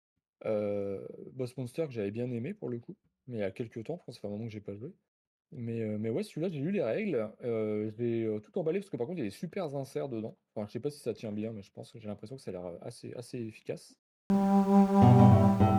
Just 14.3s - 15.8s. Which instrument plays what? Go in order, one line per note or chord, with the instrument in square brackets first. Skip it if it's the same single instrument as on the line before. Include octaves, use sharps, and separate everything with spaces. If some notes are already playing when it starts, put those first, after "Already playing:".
Already playing: [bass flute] G3
[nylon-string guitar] B2
B2
A2
A2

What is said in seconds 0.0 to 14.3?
Boss Monster que j'avais bien aimé pour le coup, mais il y a quelques temps, je pense que ça fait un moment que j'ai pas joué. Mais, mais ouais, celui-là, j'ai lu les règles, j'ai tout emballé parce que par contre, il y a des super inserts dedans. Enfin, je sais pas si ça tient bien, mais je pense que j'ai l'impression que ça a l'air assez, assez efficace.